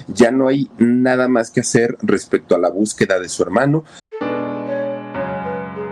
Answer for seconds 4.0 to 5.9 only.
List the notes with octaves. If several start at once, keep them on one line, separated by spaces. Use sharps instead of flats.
A4
B2 G#3 D4 B4
C#5
F#2 C#3 G#3 C#5
B4
G#4